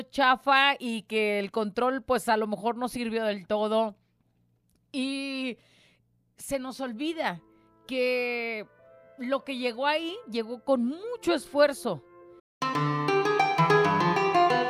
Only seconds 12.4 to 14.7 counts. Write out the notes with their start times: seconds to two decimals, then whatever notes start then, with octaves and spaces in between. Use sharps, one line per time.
12.62 C4
12.75 D3
13.08 G4
13.25 G#4
13.39 G5
13.58 E3
13.70 G#4
13.84 G2
14.00 F3
14.16 G4
14.34 F4
14.50 B3